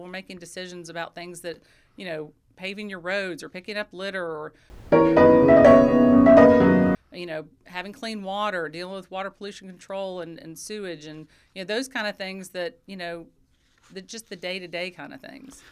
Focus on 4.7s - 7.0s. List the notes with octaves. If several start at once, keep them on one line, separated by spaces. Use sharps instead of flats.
E3 A#4 C#5
F#2 B4 D#5
C#3
E5
D#5
B3 C#5 E5
B3
F#2
E5
A#3 B4 D#5
F#3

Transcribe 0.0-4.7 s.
We're making decisions about things that, you know, paving your roads or picking up litter or,